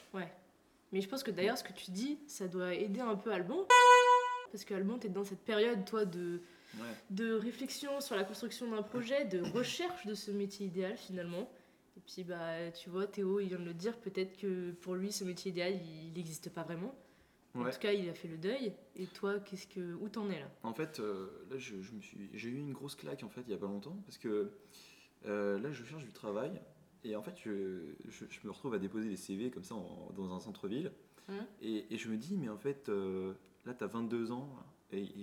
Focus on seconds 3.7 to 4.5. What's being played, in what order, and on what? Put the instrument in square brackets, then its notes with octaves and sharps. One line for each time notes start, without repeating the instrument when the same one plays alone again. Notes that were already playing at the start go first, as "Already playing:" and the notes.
Already playing: [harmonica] B4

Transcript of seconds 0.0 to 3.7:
Ouais. Mais je pense que d'ailleurs, ce que tu dis, ça doit aider un peu Alban,